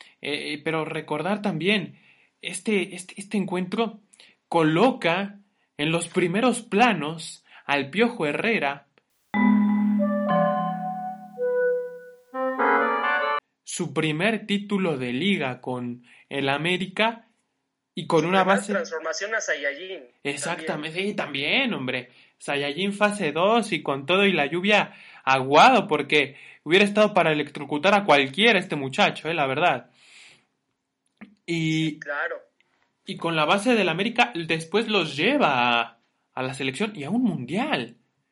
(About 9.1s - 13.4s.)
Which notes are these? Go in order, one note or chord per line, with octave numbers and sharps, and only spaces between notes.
G#3 B3
G#3
D5
F3 F#5 C6
B4
C4
A#3 B3 C#4 G#4 A4 B4
D5
C#5 D5 F#5 A5 C6 D6
A4 D5 E6